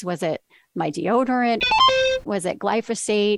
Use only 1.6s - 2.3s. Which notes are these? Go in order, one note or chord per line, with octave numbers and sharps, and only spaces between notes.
B4
A5
C6
C5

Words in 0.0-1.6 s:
Was it my deodorant?